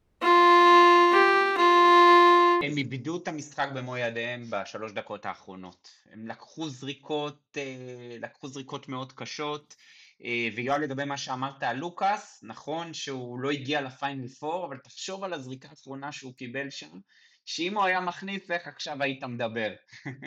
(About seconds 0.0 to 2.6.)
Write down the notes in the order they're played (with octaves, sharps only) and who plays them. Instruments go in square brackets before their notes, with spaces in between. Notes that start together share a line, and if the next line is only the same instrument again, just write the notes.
[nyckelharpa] F4
G4
F4